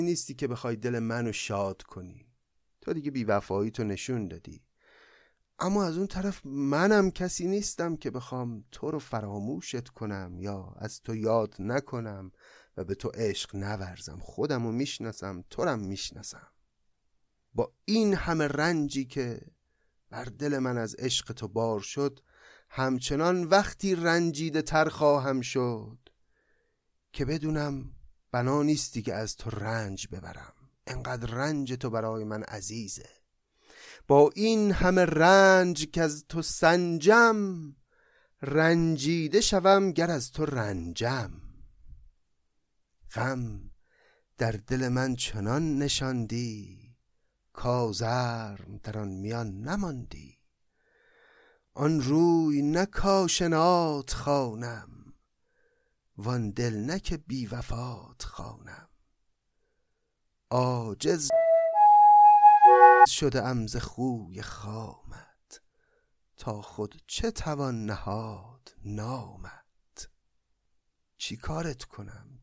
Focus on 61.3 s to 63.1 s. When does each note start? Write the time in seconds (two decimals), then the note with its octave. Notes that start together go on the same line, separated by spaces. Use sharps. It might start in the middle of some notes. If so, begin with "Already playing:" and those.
Already playing: E5
61.73 G#5
62.65 F#4 B4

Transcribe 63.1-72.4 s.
شده ام ز خوی خامت تا خود چه توان نهاد نامت؟ چی کارت کنم؟